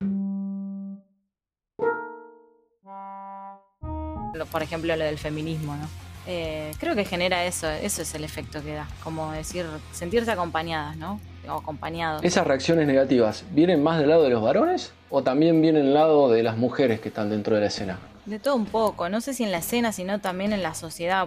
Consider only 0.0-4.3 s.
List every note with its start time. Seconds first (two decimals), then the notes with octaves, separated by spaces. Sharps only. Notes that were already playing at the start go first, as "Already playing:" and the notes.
0.01 G3
1.79 A4 A#4
2.86 G3
3.83 D#2 A#2 D#4
4.16 D1 A#2 A3 G#4